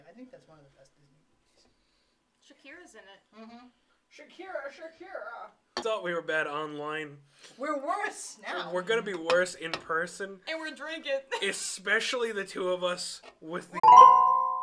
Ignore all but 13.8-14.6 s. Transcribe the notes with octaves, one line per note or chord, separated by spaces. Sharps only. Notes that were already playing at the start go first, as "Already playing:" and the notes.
C5 F#5 A5 B5 C6